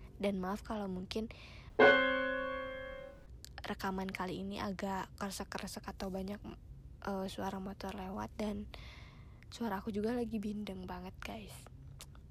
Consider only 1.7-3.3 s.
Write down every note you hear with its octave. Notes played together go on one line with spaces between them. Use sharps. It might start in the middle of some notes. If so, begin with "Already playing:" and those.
C4 C5 C#5 F#6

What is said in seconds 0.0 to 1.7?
Dan maaf kalau mungkin